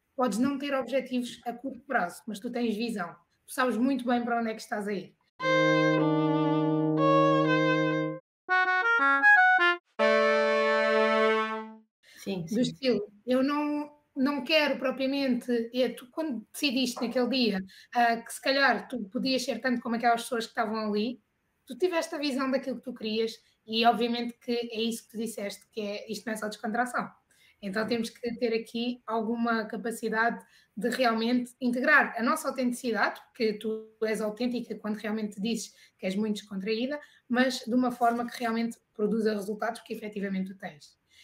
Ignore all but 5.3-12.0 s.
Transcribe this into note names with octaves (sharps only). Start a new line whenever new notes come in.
D#3 C5
D4
C#5
C5
F#4
F#4
A#4
C#4
G#5
F#5
F4
A3 D5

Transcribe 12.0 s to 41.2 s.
Sim, sim. Do estilo, eu não, não quero propriamente, é, tu quando decidiste naquele dia uh, que se calhar tu podias ser tanto como aquelas pessoas que estavam ali, tu tiveste a visão daquilo que tu querias e obviamente que é isso que tu disseste, que é isto não é só descontração. Então temos que ter aqui alguma capacidade de realmente integrar a nossa autenticidade, porque tu és autêntica quando realmente dizes que és muito descontraída, mas de uma forma que realmente produza resultados que efetivamente tu tens.